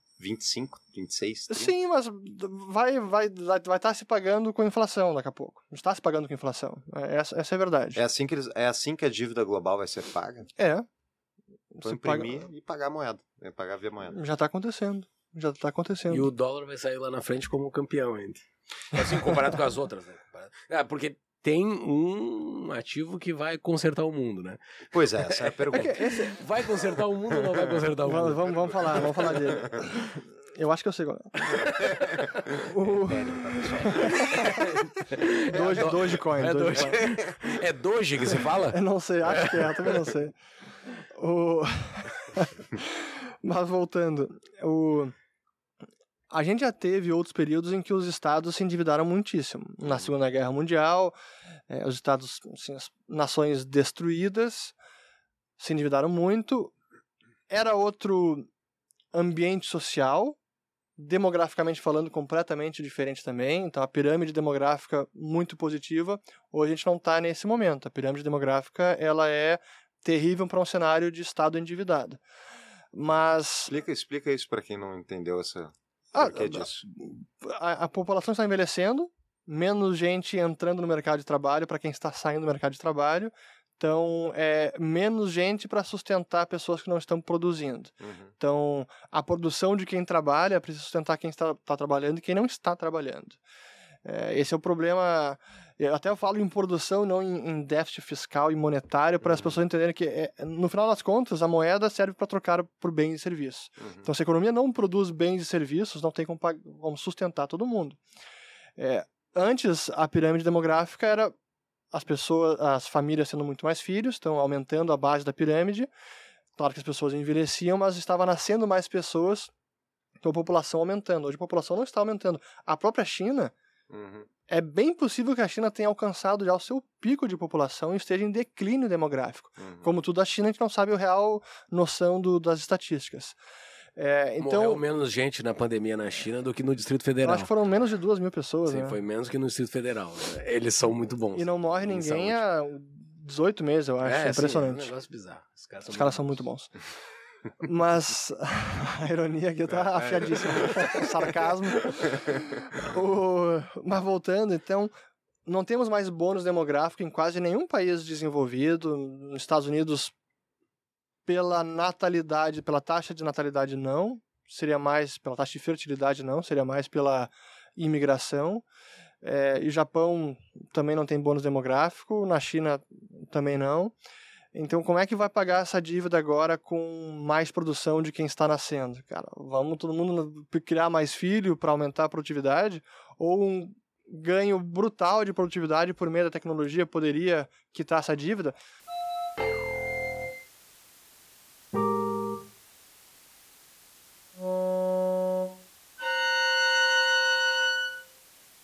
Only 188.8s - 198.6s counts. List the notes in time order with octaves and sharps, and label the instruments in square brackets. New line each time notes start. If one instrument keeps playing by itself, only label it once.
[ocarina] F5 [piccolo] E6
[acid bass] E1 [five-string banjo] A4 A#5 [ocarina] C5 [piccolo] C7
[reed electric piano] A2 G#3 G4 A#4 A#5 D6
[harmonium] F#3
[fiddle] C5 A#5 [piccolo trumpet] F#6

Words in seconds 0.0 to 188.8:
25, 26, 30? Sim, mas vai vai vai estar se pagando com inflação daqui a pouco. Está se pagando com inflação. É, Essa, essa é a verdade. É assim, que eles, é assim que a dívida global vai ser paga? É. Vou Se paga- imprimir e pagar a moeda. É pagar via moeda. Já está acontecendo. Já está acontecendo. E o dólar vai sair lá na frente como campeão ainda. Assim, comparado com as outras, né? É, porque tem um ativo que vai consertar o mundo, né? Pois é, essa é a É pergunta. que esse- Vai consertar o mundo ou não vai consertar o mundo? vamos, vamos falar, vamos falar dele. Eu acho que eu sei qual é. O... Doge, Dogecoin. É Doge. Dogecoin. É Doge que se fala? Eu não sei, acho que é, eu também não sei. O... Mas voltando, o... a gente já teve outros períodos em que os estados se endividaram muitíssimo. Na Segunda Guerra Mundial, eh, os estados, assim, as nações destruídas, se endividaram muito. Era outro ambiente social, demograficamente falando, completamente diferente também. Então, a pirâmide demográfica muito positiva. Hoje a gente não está nesse momento. A pirâmide demográfica ela é terrível para um cenário de estado endividado. Mas Explica, explica isso para quem não entendeu essa Ah, porquê disso. a, a população está envelhecendo, menos gente entrando no mercado de trabalho para quem está saindo do mercado de trabalho. Então, é menos gente para sustentar pessoas que não estão produzindo. Uhum. Então, a produção de quem trabalha precisa sustentar quem está, está trabalhando e quem não está trabalhando. É, esse é o problema. Eu até falo em produção, não em, em déficit fiscal e monetário, para as pessoas entenderem que, é, no final das contas, a moeda serve para trocar por bens e serviços. Uhum. Então, se a economia não produz bens e serviços, não tem como, como sustentar todo mundo. É, antes, a pirâmide demográfica era as pessoas, as famílias tendo muito mais filhos, estão aumentando a base da pirâmide. Claro que as pessoas envelheciam, mas estava nascendo mais pessoas, então a população aumentando. Hoje a população não está aumentando. A própria China, Uhum. é bem possível que a China tenha alcançado já o seu pico de população e esteja em declínio demográfico. Uhum. Como tudo a China, a gente não sabe o real noção do- das estatísticas. É, então, Morreu menos gente na pandemia na China do que no Distrito Federal. acho que foram menos de duas mil pessoas, Sim, né? foi menos que no Distrito Federal. Eles são muito bons. E não morre ninguém saúde. há 18 meses, eu acho. É, sim, impressionante. É um negócio bizarro. Os caras são, Os caras são muito bons. Mas a ironia aqui tá afiadíssima. o sarcasmo. O- Mas voltando, então, não temos mais bônus demográfico em quase nenhum país desenvolvido. Nos Estados Unidos, pela natalidade, pela taxa de natalidade, não. Seria mais pela taxa de fertilidade, não. Seria mais pela imigração. É, e Japão também não tem bônus demográfico. Na China também não. Então, como é que vai pagar essa dívida agora com mais produção de quem está nascendo? Cara, vamos todo mundo criar mais filho para aumentar a produtividade? Ou um ganho brutal de produtividade por meio da tecnologia poderia quitar essa dívida?